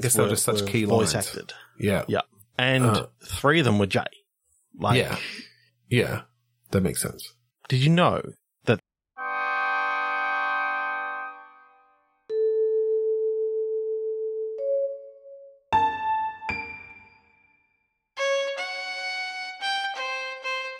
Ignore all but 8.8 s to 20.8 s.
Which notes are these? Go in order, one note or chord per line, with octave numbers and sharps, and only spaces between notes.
B3 D4 G5 C6 C#6 D#6
A4
C#5
A5
D7
C#5
F#5
G5
C5
C5